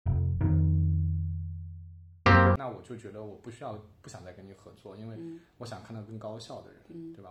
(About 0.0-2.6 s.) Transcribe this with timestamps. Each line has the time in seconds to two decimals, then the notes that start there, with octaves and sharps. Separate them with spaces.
0.06 F1
0.41 F2 D#3
2.26 F#2 A#3 C4 G4